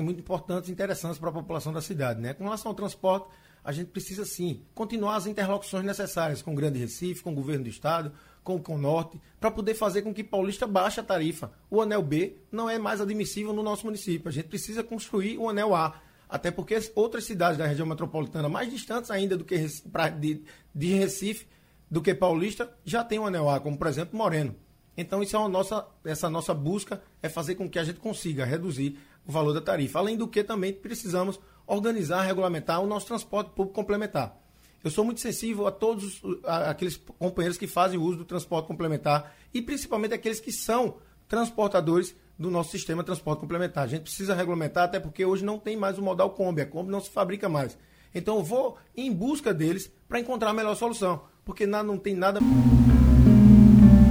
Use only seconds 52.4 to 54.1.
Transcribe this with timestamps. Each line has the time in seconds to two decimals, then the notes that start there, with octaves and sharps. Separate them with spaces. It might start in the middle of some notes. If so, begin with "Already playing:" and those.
Already playing: A#3 C4
52.52 B2
52.71 C2
52.89 C2
53.07 B2
53.26 C2 G#3 A#3
53.45 B2
53.63 C2
53.81 B2 G3 A3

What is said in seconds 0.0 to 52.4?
é muito importantes e interessantes para a população da cidade. Né? Com relação ao transporte, a gente precisa sim continuar as interlocuções necessárias com o Grande Recife, com o governo do Estado, com o Conorte, para poder fazer com que Paulista baixe a tarifa. O anel B não é mais admissível no nosso município. A gente precisa construir o anel A. Até porque outras cidades da região metropolitana, mais distantes ainda do que de, de Recife, do que Paulista, já tem o anel A, como por exemplo Moreno. Então, isso é uma nossa, essa nossa busca é fazer com que a gente consiga reduzir o valor da tarifa. Além do que também precisamos organizar, regulamentar o nosso transporte público complementar. Eu sou muito sensível a todos a, aqueles companheiros que fazem uso do transporte complementar e principalmente aqueles que são transportadores do nosso sistema de transporte complementar. A gente precisa regulamentar, até porque hoje não tem mais o modal Kombi, a Kombi não se fabrica mais. Então eu vou em busca deles para encontrar a melhor solução, porque não tem nada